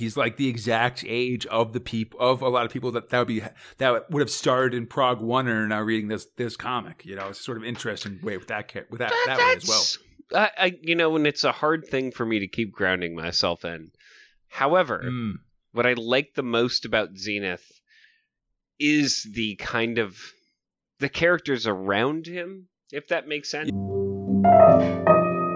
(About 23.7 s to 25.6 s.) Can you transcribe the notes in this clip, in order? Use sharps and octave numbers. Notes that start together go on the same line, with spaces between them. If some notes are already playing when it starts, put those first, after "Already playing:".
Already playing: G2
G3
G2
F5
E5
D#5
F2 D5
F3 D#5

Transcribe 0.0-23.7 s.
he's like the exact age of the people of a lot of people that that would be that would have started in Prog One and are now reading this this comic. You know, it's sort of interesting way with that with that that way as well. well. I, I, you know, and it's a hard thing for me to keep grounding myself in. However, Mm. what I like the most about Zenith is the kind of the characters around him, if that makes sense.